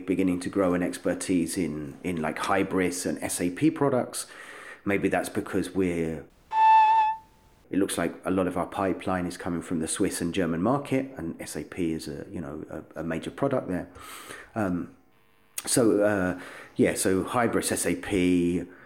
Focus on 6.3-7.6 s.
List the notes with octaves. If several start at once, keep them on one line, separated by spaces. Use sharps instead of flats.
A5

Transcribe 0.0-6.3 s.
beginning to grow an expertise in in like Hybris and SAP products Maybe that's because we're.